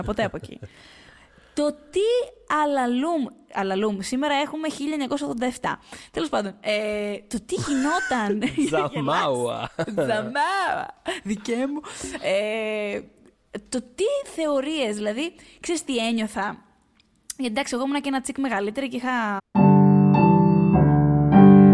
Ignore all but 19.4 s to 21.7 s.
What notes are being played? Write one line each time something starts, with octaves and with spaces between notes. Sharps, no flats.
G2 D3 A5
G2 E3 A5
D2 D3
G2 D3 G5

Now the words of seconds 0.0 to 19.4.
ποτέ από εκεί. Το τι αλαλούμ, αλαλούμ, σήμερα έχουμε 1987. Τέλος πάντων, ε, το τι γινόταν... Ζαμάουα. Ζαμάουα. Δικέ μου. Ε, το τι θεωρίες, δηλαδή, ξέρεις τι ένιωθα; Γιατί εντάξει, εγώ ήμουν και ένα τσικ μεγαλύτερη και είχα